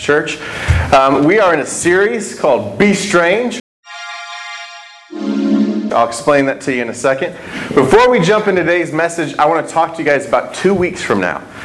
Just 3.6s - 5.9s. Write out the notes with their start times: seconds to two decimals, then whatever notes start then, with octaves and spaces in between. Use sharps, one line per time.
3.82 F5 G#5 C6 D6 F6 A#6
5.09 G#3 A3 C#4 D#4 F4